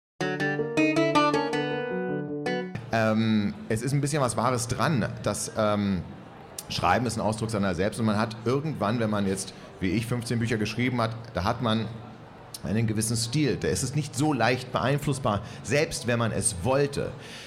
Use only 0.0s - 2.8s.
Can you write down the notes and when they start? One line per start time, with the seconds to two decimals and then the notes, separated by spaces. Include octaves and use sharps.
0.21 D3 F#3
0.39 D3 G3
0.59 A#3
0.77 D3 D#4
0.96 D3 E4
1.14 D3 D4
1.34 A#3 C#4
1.52 D3 B3
1.71 A#3
1.90 F#3
2.08 D3
2.28 D3
2.46 F#3 B3